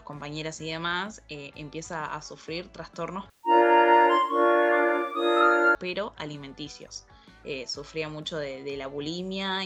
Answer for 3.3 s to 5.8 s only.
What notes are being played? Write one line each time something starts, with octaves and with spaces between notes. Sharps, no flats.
D4 F4 A#4 C#5 A#5
A#5
A#5
C6
C6
D4 F4 A#4 C#5 C#6
D6
D4 F4 A#4 C#5 D#6
E6
F6